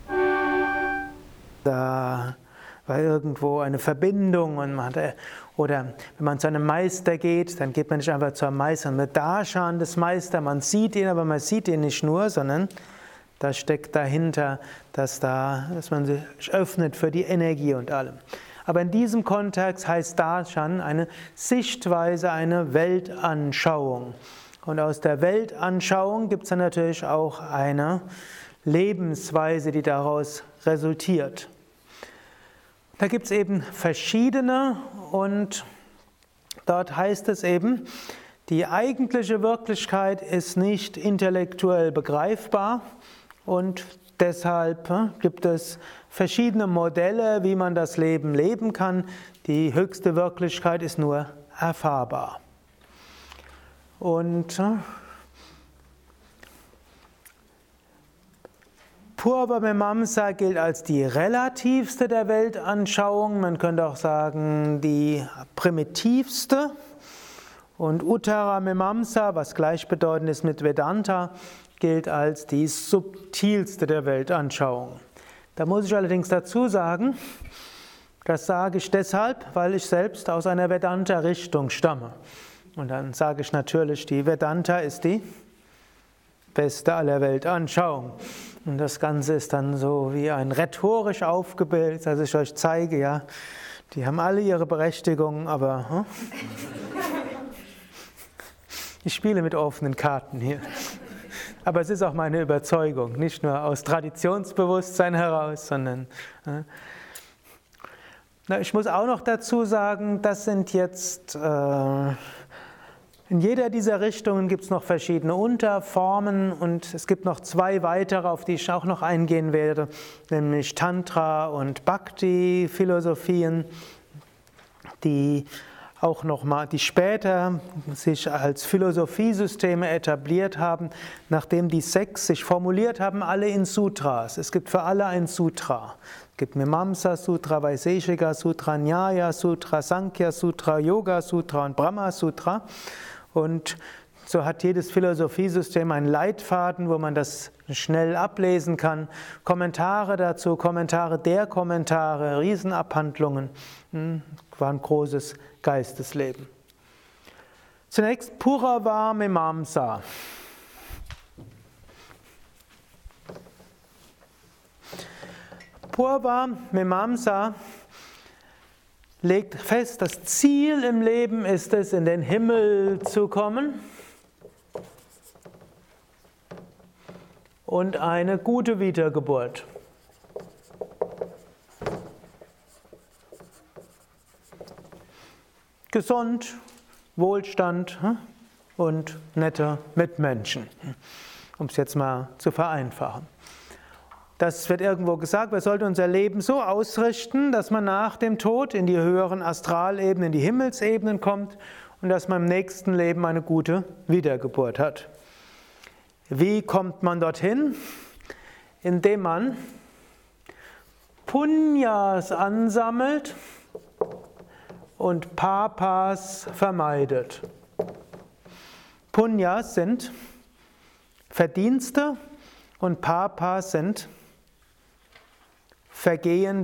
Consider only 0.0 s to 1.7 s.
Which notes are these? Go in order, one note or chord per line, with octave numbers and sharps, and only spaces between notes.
D4 F#4 G5